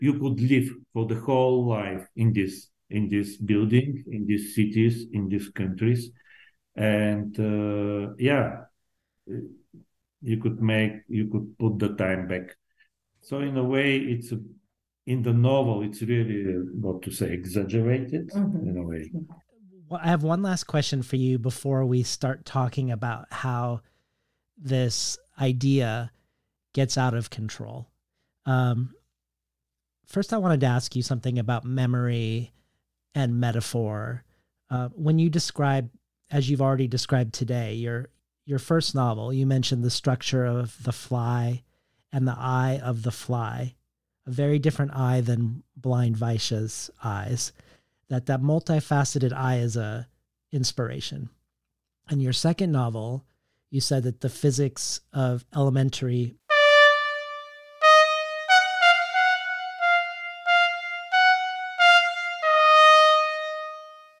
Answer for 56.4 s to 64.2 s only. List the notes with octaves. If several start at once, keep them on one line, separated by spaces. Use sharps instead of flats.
D5
D#5
F#5
F5
F#5
F5
F5
F#5
F5
D#5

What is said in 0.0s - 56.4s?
you could live for the whole life in this in this building, in these cities, in these countries, and uh, yeah, you could make you could put the time back. So in a way, it's a, in the novel, it's really uh, what to say exaggerated mm-hmm. in a way. Well, I have one last question for you before we start talking about how this idea gets out of control. Um, first, I wanted to ask you something about memory and metaphor. Uh, when you describe, as you've already described today, your your first novel, you mentioned the structure of the fly and the eye of the fly, a very different eye than blind Vaisha's eyes. That that multifaceted eye is a inspiration. And your second novel, you said that the physics of elementary